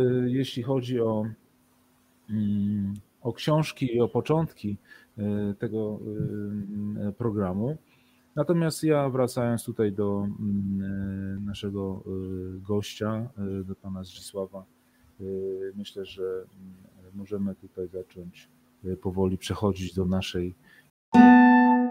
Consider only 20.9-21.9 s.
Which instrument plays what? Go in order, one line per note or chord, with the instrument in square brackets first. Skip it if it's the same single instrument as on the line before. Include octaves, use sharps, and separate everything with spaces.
[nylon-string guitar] B3 [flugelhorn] A5